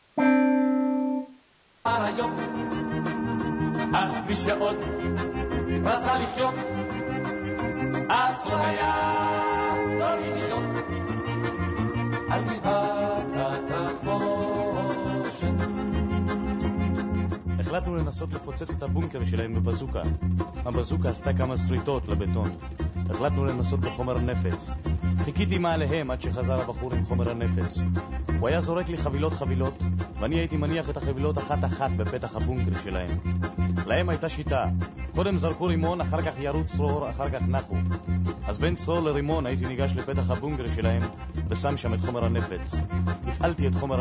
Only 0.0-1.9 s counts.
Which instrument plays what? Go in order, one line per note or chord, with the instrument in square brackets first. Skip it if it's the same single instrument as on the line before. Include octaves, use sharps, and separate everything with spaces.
[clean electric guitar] C4 D4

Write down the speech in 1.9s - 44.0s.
אריות, אך מי שעוד רצה לחיות, אסור היה לא להיות החלטנו לנסות לפוצץ את הבונקר שלהם בבזוקה. הבזוקה עשתה כמה שריטות לבטון. החלטנו לנסות בחומר נפץ. חיכיתי מעליהם עד שחזר הבחור עם חומר הנפץ. הוא היה זורק לי חבילות חבילות, ואני הייתי מניח את החבילות אחת-אחת בפתח הבונקר שלהם. להם הייתה שיטה. קודם זרקו רימון, אחר כך ירו צרור, אחר כך נחו. אז בין צרור לרימון הייתי ניגש לפתח הבונקר שלהם ושם שם את חומר הנפץ. הפעלתי את חומר